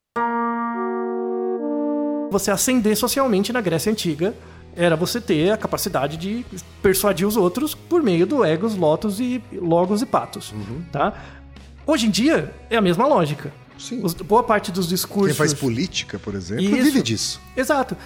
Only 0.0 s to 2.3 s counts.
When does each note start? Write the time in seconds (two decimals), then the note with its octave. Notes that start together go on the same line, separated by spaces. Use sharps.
0.16 A#3
0.76 F#4
1.60 D4